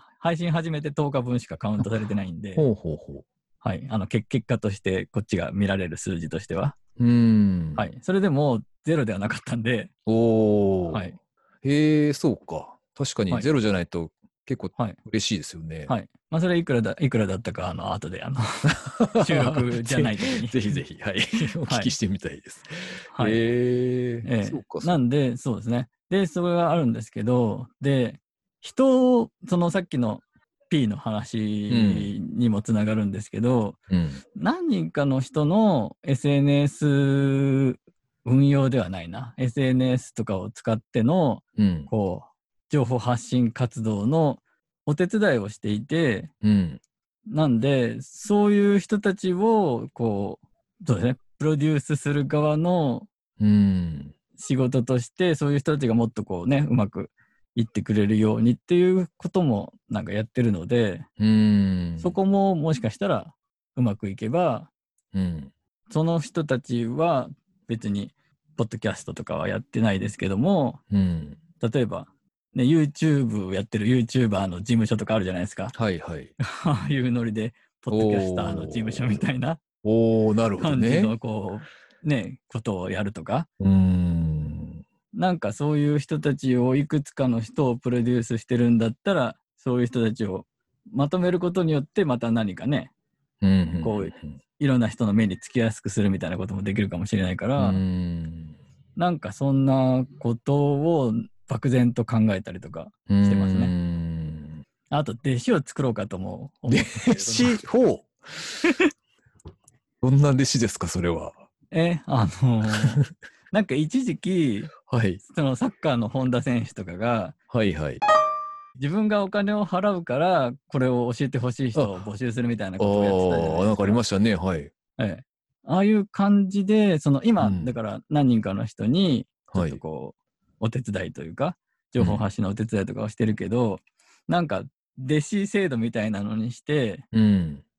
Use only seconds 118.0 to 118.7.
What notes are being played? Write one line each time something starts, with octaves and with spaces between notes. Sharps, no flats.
G#5
D#5
D6